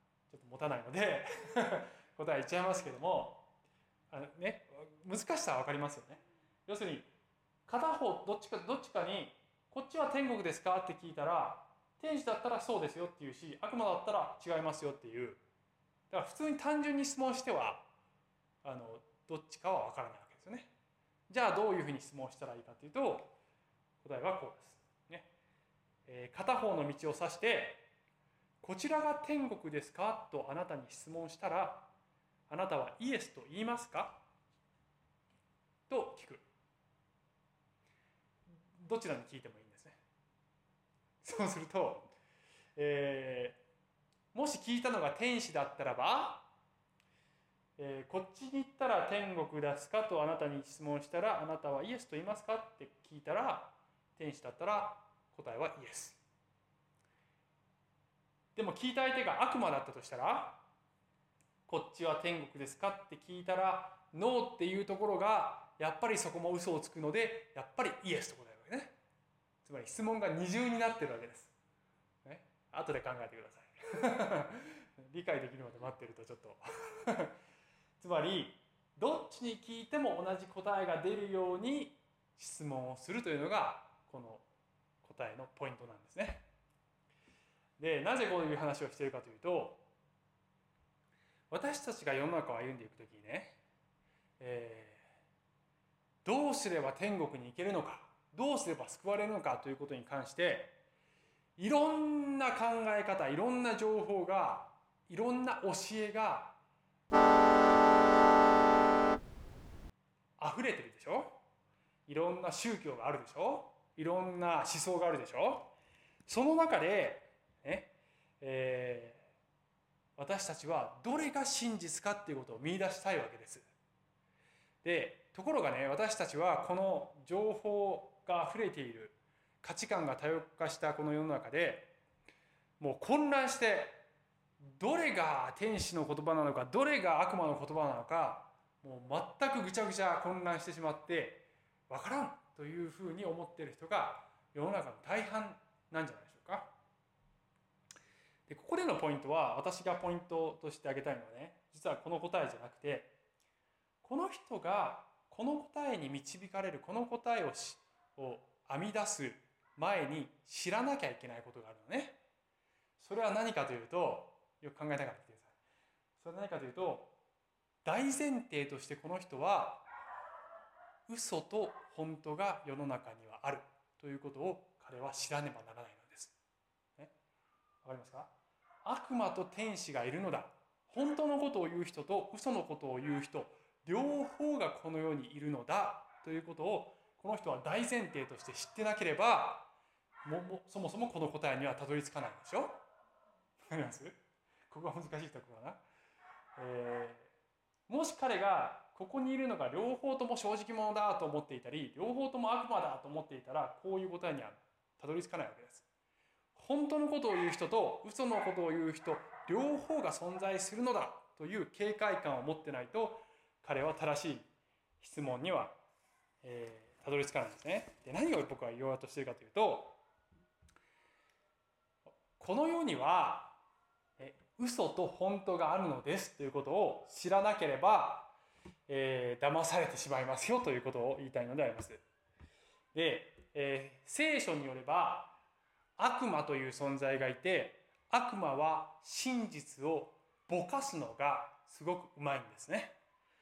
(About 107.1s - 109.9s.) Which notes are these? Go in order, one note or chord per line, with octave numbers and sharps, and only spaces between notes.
G#3 B3 D4 G4 A4